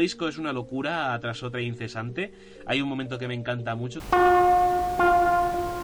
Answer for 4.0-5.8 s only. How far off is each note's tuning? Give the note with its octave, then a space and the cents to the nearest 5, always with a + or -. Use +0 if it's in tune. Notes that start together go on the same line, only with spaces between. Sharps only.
F4 +45
F4 +5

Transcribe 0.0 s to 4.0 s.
Disco es una locura tras otra incesante. Hay un momento que me encanta mucho